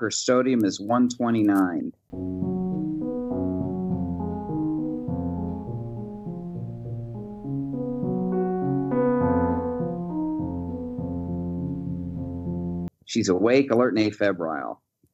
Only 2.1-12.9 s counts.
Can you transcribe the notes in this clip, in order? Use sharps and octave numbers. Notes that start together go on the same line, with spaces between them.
F#2
F#3
D#3
B3
F#2
F#3
F2
G#3
D#3
B3
F2
G#3
A#2
G#3
F3
A#2
A#2
G#3
C#3
B3
F#3
F#4
C#3
B3
F2
B3
F3
D#4
F2
B3
F2
F3
C#3
F2
F2
F3